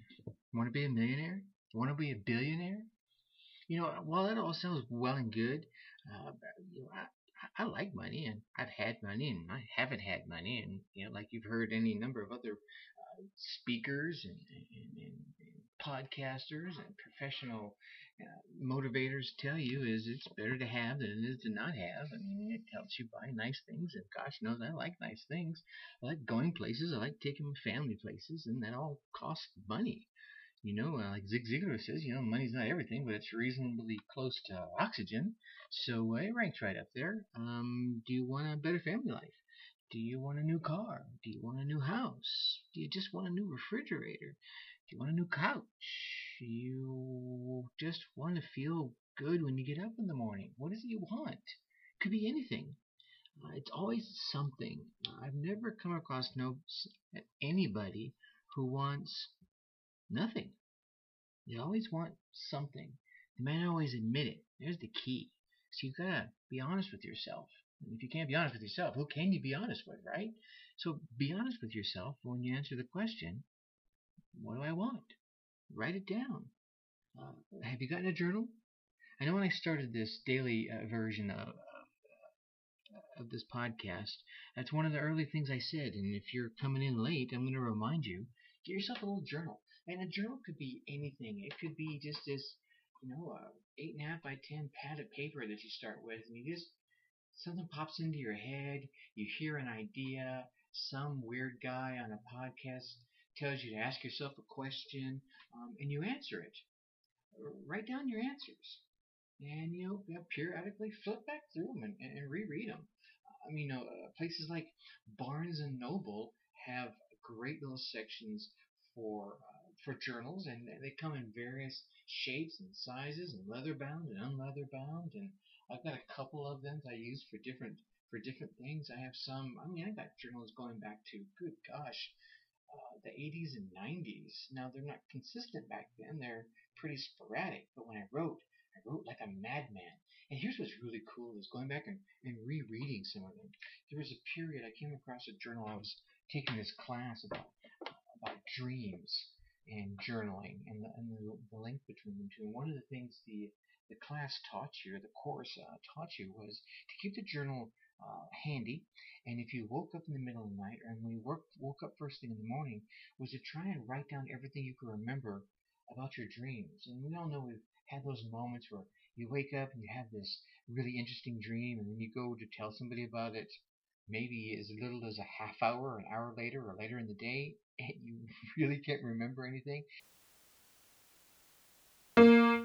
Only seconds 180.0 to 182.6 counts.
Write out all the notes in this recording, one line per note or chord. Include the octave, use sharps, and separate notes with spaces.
A#3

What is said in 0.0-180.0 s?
Want to be a millionaire? Want to be a billionaire? You know, while that all sounds well and good, uh, you know, I, I like money and I've had money and I haven't had money and you know like you've heard any number of other speakers and, and, and, and, podcasters and professional uh, motivators tell you is it's better to have than it is to not have. I mean it helps you buy nice things and gosh knows I like nice things. I like going places. I like taking my family places and that all costs money. You know, uh, like Zig Ziglar says, you know, money's not everything, but it's reasonably close to oxygen. So uh, it ranks right up there. Um, do you want a better family life? Do you want a new car? Do you want a new house? Do you just want a new refrigerator? Do you want a new couch? Do you just want to feel good when you get up in the morning? What is it you want? It Could be anything. Uh, it's always something. I've never come across no anybody who wants Nothing. They always want something. They might not always admit it. There's the key. So you gotta be honest with yourself. If you can't be honest with yourself, who can you be honest with, right? So be honest with yourself when you answer the question, what do I want? Write it down. Uh, have you gotten a journal? I know when I started this daily uh, version of, of, this podcast, that's one of the early things I said. And if you're coming in late, I'm going to remind you, get yourself a little journal. And a journal could be anything. It could be just this, you know, a eight and a half by ten pad of paper that you start with, and you just something pops into your head. You hear an idea. Some weird guy on a podcast tells you to ask yourself a question, um, and you answer it. Write down your answers, and you know, periodically flip back through them and, and reread them. I mean, you know, uh, places like Barnes and Noble have great little sections for uh, for journals, and they come in various shapes and sizes, and leather bound and unleather bound. And I've got a couple of them that I use for different for different things. I have some. I mean, I got journals going back to good gosh, uh, the 80s and 90s. Now they're not consistent back then; they're pretty sporadic. But when I wrote, I wrote like a madman. And here's what's really cool is going back and, and rereading some of them. There was a period I came across a journal. I was taking this class about about dreams and journaling and the, and the, the link between them two. And one of the things the the class taught you, the course uh, taught you, was to keep the journal uh, handy. And if you woke up in the middle of the night, or when you work, woke up first thing in the morning, was to try and write down everything you could remember about your dreams. And we all know we've had those moments where you wake up and you have this really interesting dream, and then you go to tell somebody about it, maybe as little as a half hour, an hour later, or later in the day, and you really can't remember anything